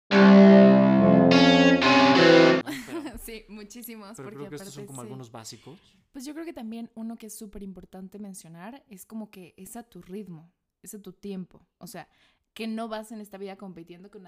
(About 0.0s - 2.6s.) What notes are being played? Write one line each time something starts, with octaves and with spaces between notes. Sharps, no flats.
C2 G3
F2
C#4
C3 C#4
E3 F#3 C4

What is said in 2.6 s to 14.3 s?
¿no? sí, muchísimos. Pero creo que estos son como algunos básicos. Pues yo creo que también uno que es súper importante mencionar es como que es a tu ritmo, es a tu tiempo. O sea, que no vas en esta vida compitiendo con